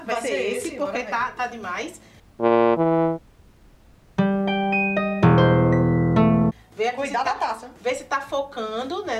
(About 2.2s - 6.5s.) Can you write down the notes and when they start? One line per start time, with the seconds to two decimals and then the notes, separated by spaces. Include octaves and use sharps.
2.41 A#2
2.77 E3
4.18 G3
4.47 G5
4.72 D#7
4.97 D#5
5.22 E1
5.38 C5
5.72 B6
6.16 A3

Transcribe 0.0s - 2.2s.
Vai, Vai ser, ser esse, porque tá, tá demais.